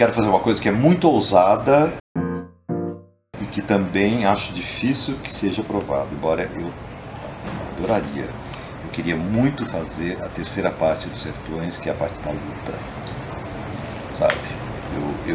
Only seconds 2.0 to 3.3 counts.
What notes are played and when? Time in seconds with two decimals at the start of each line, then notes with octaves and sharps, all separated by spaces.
2.16 F2 F3 A#3
2.69 G2 F3 A#3 F4